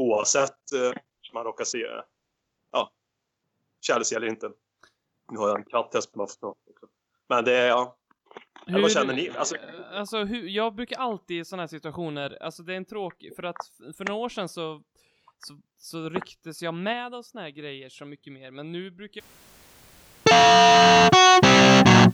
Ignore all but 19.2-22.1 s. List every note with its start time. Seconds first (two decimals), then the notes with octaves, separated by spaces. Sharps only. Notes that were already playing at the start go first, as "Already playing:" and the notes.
20.27 A4 F5
21.13 F#4
21.43 G3 C4
21.86 A#2 F#3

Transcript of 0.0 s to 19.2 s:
Oavsett eh, om man råkar se ja, Chelsea eller inte. Nu har jag en katt man får ta också. Men det är, ja. Hur, vad känner ni? Alltså- alltså hur, jag brukar alltid i sådana här situationer, alltså det är en tråkig, för att för några år sedan så, så, så rycktes jag med av såna här grejer så mycket mer, men nu brukar